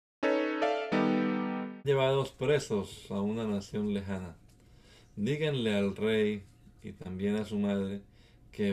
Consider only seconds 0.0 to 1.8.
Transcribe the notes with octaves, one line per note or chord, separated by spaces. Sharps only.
C#4 D#4 A4 B4 C#5
A4 D5 E5 F5
D#3 G3 B3 D#4 G4 A4